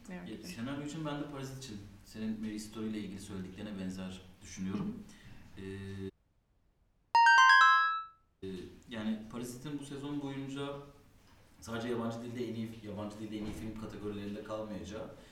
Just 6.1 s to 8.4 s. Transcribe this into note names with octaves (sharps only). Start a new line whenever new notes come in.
A#5
G6
C6
G#6
E6